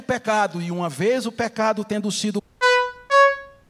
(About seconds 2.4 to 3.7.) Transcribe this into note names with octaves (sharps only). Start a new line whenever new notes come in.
B4
C#5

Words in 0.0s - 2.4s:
o pecado, e uma vez o pecado tendo sido